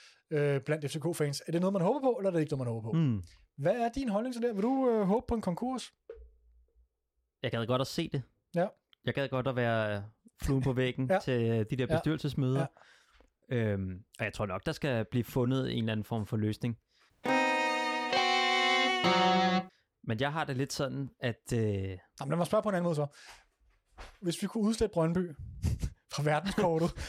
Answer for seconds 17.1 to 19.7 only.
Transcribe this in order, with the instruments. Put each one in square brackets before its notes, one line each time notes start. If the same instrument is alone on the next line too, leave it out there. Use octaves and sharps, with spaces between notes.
[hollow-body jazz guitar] B3 C4 [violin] D#4 D#5
[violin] F#4 [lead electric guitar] C5 G5
[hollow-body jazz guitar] G2 F3 [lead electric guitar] F#3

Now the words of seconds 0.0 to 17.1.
øh, blandt FCK-fans. Er det noget, man håber på, eller er det ikke noget, man håber på? Mm. Hvad er din holdning til det? Vil du øh, håbe på en konkurs? Jeg gad godt at se det. Ja. Jeg gad godt at være fluen på væggen Ja. til øh, de der bestyrelsesmøder. Ja. Øhm, og jeg tror nok, der skal blive fundet en eller anden form for løsning.